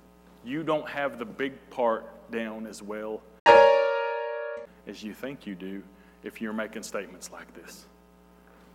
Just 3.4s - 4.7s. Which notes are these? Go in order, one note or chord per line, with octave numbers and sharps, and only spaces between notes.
A#4 C#5 D5 G#5 A#5